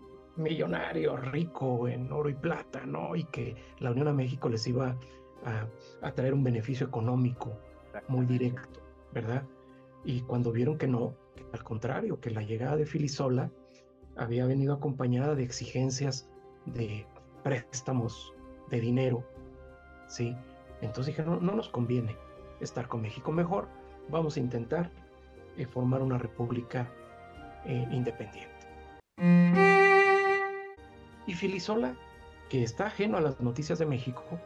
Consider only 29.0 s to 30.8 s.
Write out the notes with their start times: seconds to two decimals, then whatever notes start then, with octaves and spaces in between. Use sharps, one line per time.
29.19 F3
29.56 G4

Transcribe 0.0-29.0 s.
millonario, rico en oro y plata, ¿no? Y que la Unión a México les iba a, a traer un beneficio económico muy directo, ¿verdad? Y cuando vieron que no, al contrario, que la llegada de Filisola había venido acompañada de exigencias de préstamos de dinero, ¿sí? Entonces dijeron, no, nos conviene estar con México, mejor vamos a intentar eh, formar una república eh, independiente.